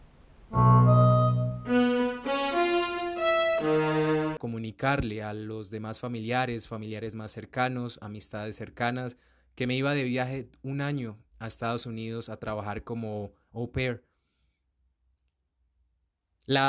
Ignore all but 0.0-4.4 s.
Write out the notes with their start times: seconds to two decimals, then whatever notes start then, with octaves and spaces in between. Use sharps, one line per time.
0.53 B1 A3
0.86 D#5
1.68 B3
2.26 C#4
2.56 F4
3.19 E5
3.61 D#3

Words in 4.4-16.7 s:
comunicarle a los demás familiares, familiares más cercanos, amistades cercanas, que me iba de viaje un año a Estados Unidos a trabajar como au pair. La